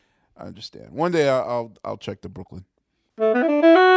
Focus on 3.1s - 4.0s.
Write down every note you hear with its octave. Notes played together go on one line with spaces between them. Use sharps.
A3
B3
E4
D4
E4
F#4